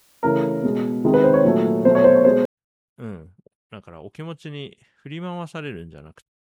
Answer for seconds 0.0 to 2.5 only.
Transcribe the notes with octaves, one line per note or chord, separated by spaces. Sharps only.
C#3 E3 A3 A#4
B2 G#3
C3 D#3 G#3
B4
C5
C#5
A#2 F#3 A3
B2 F#3 A3 C5
C#5
C5
C#5
B2 G#3 C5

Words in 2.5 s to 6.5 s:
うん。だからお気持ちに振り回されるんじゃなく